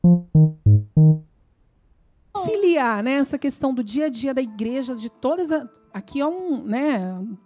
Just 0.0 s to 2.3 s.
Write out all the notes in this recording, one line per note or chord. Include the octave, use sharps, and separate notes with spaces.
F3
D#3
G#2
D#3